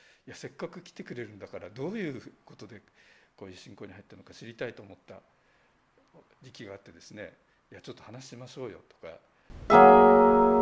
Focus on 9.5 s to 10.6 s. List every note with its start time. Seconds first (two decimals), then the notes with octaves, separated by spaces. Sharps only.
9.70 F#3 A#3 G#4 E5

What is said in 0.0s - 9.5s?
いやせっかく来てくれるんだからどういうことでこういう信仰に入ったのか知りたいと思った時期があってですねいやちょっと話しましょうよとか